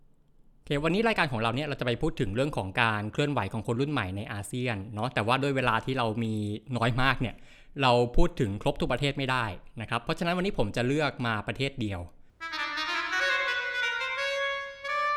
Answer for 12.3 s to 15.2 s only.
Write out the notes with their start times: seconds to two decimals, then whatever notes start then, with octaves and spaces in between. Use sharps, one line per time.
12.41 E4
12.52 D#4
12.58 D4
12.76 D#4
12.87 F4
12.94 E4
13.12 F#4
13.20 C#5
13.30 C5
13.47 B4
13.73 B4
13.82 A#4
14.00 C5
14.17 C#5
14.84 C#5
14.88 D5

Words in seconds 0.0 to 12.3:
โอเควันนี้รายการของเราเนี่ยเราจะไปพูดถึงเรื่องของการเคลื่อนไหวของคนรุ่นใหม่ในอาเซียนเนาะแต่ว่าด้วยเวลาที่เรามีน้อยมากเนี่ยเราพูดถึงครบทุกประเทศไม่ได้นะครับเพราะฉะนั้นวันนี้ผมจะเลือกมาประเทศเดียว